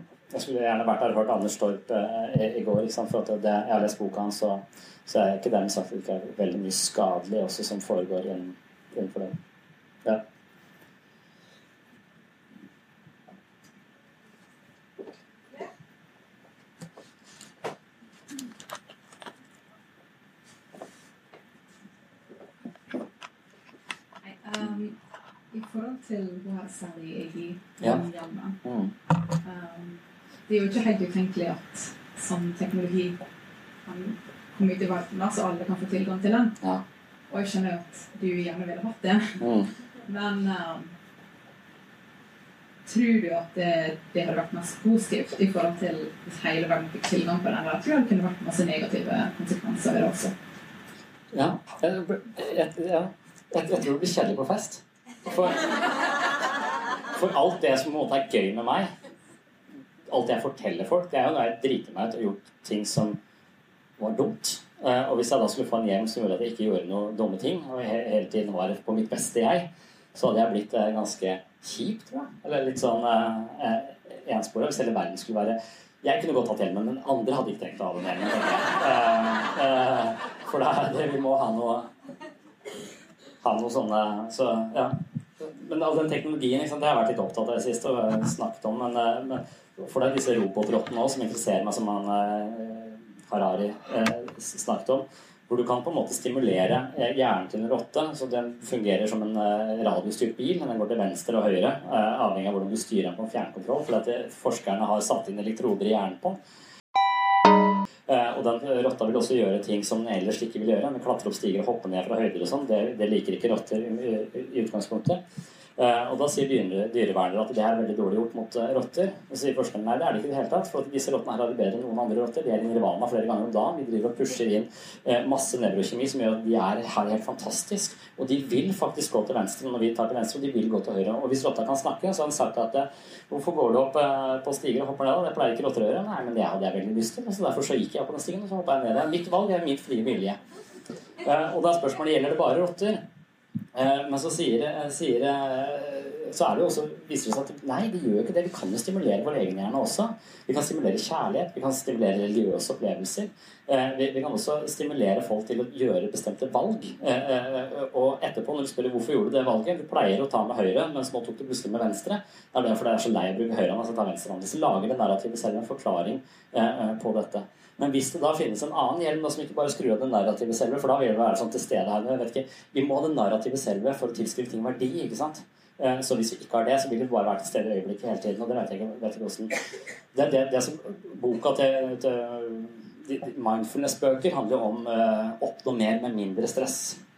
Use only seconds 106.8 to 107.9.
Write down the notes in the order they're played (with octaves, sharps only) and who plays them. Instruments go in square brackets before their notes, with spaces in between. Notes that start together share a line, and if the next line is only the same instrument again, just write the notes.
[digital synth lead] G5 [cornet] B5
[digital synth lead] G3 [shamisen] G#3 D#4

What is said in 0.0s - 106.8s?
jeg skulle gjerne vært der og hørt Anders Torp eh, i, går, for det, jeg har lest boka hans, så, så er ikke dermed sagt veldig mye skadelig også som foregår inn- innenfor det. Ja. Nei, ehm, I forhold til det her særlig jeg Ja. Mm. ehm, Det er jo ikke helt utenkelig at sånn teknologi kan komme ut i verden, så alle kan få tilgang til den. Ja. Og jeg skjønner jo at du gjerne ville hatt det. Mm. Men um, tror du at det, det hadde vært mest positivt i forhold til hvis hele verden fikk tilgang på den? Eller tror du det kunne vært masse negative konsekvenser ved det også? Ja. Jeg, jeg. Jeg, jeg tror det blir kjedelig på fest. For, For alt det som på en måte er gøy med meg, alt jeg forteller folk, det er jo når jeg driter meg ut og gjort ting som var dumt. Eh, og hvis jeg da skulle få en hjem som gjorde at jeg ikke gjorde noen dumme ting, og hele tiden var på mitt beste jeg, så hadde jeg blitt eh, ganske kjip, tror jeg. Eller litt sånn eh, eh enspora. Hvis hele verden skulle være Jeg kunne godt hatt hjelmen, men andre hadde ikke tenkt å ha den hjelmen. Eh, eh, for da, er det vi må ha noe Ha noe sånne Så, ja. Men all den teknologien sant, det har jeg vært litt opptatt av i det siste og snakket om. Men, eh, men for det er disse robotrottene også som interesserer meg, som han eh, Harari eh, snakket om. Hvor du kan på en måte stimulere eh, hjernen til en rotte. så Den fungerer som en eh, radiostyrt bil. Den går til venstre og høyre, eh, avhengig av hvordan du styrer den på fjernkontroll. For forskerne har satt inn elektroder i hjernen på den.